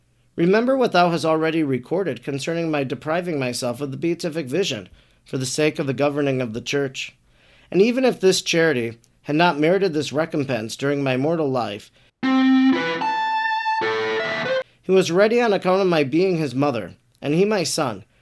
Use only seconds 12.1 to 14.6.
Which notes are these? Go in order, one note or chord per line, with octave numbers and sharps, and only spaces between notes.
C4
E4 B4
A5
A4 C#5
D#2 E5
B4 C5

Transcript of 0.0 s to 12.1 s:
remember what thou hast already recorded concerning my depriving myself of the beatific vision for the sake of the governing of the church. And even if this charity had not merited this recompense during my mortal life,